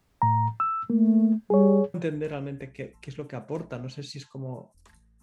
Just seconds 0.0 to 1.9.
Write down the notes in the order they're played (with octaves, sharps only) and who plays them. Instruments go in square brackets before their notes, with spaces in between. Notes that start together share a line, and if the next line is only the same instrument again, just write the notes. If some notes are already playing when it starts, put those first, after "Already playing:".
[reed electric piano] A2 A#5
E6
[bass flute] A3 [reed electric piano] A#3
[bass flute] G3 [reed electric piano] G#4 C#5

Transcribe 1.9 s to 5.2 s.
entender realmente qué, es lo que aporta. No sé si es como